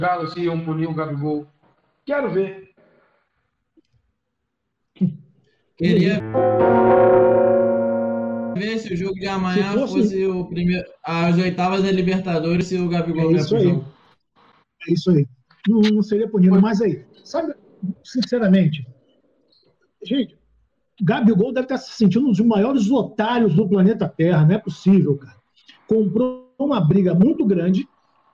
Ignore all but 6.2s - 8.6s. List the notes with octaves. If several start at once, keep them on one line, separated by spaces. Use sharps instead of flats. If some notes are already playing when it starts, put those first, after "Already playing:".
Already playing: A2 A3
C4 F#4
A#2 F#3 A#3
C4 F#4
F#3